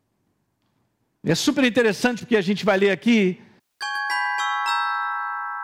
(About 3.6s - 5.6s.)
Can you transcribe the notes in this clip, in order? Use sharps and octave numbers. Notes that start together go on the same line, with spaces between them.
G#5 C#6 G6 G#6
G#6
G#5 B5 G6 B6
G#5 C#6 E6
A#5 E6 G6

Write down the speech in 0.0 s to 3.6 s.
É super interessante porque a gente vai ler aqui,